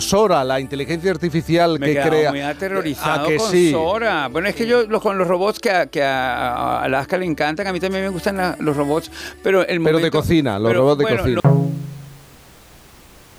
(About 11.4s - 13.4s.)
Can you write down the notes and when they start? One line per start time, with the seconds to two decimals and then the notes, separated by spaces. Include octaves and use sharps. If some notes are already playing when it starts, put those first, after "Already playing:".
11.45 C#3 E3